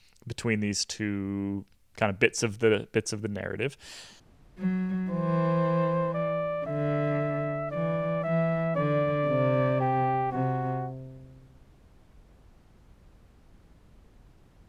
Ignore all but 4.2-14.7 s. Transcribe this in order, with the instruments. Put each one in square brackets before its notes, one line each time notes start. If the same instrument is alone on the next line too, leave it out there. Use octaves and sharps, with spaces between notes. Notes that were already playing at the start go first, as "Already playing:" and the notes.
[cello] F#3
[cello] E3 [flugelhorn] C5
[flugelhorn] D5
[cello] D3 [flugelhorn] E5
[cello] E3 [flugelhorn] D5
[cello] E3 [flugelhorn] E5
[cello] D3 [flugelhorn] D5
[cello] C3
[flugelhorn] G4
[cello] C3 [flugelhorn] F#4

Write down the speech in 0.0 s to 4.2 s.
between these two kind of bits of the bits of the narrative.